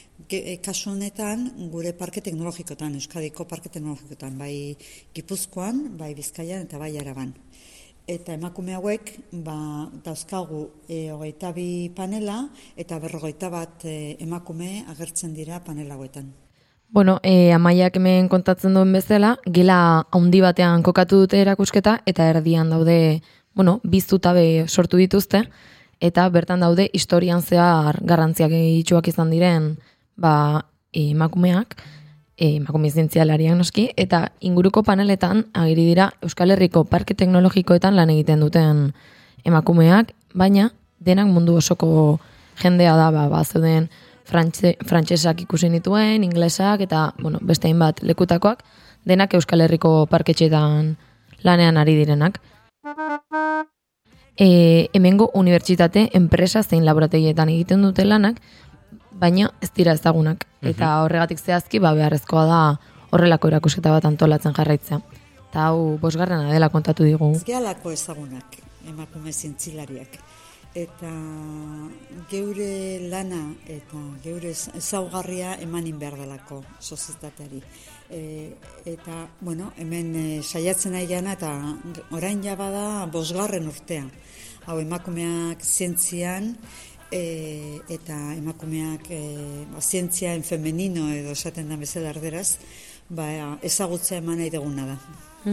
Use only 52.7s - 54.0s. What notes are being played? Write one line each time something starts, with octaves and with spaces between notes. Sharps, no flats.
D4
D#4
D4
D#4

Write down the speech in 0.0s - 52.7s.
ge- e, kasu honetan gure parke teknologikotan, Euskadiko parke teknologikotan, bai Gipuzkoan, bai Bizkaian eta bai Araban. Eta emakume hauek ba, dauzkagu e, hogeita bi panela eta berrogeita bat e, emakume agertzen dira panel hauetan. Bueno, e, amaiak hemen kontatzen duen bezala, gela handi batean kokatu dute erakusketa, eta erdian daude, bueno, biztutabe sortu dituzte, eta bertan daude historian zehar garrantziak itxuak izan diren, ba, emakumeak, e, emakume zientzialariak noski, eta inguruko paneletan agiri dira Euskal Herriko Parke Teknologikoetan lan egiten duten emakumeak, baina denak mundu osoko jendea da, ba, ba zeuden frantse, frantsesak ikusi nituen, inglesak eta bueno, beste hainbat lekutakoak, denak Euskal Herriko parketxetan lanean ari direnak.